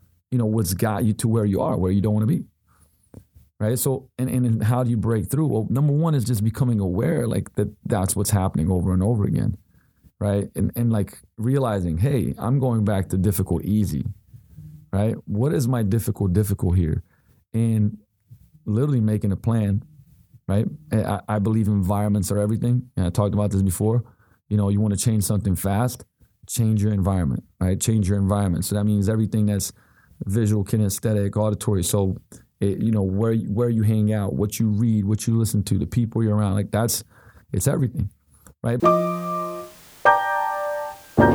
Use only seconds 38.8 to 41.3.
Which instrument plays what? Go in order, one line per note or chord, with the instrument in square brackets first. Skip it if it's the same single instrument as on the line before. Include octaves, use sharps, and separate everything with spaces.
[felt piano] F3 D#5 D6
D5 G5 A5 A#5 D6 G6
D#1 B2 C#4 D5 A#5 G6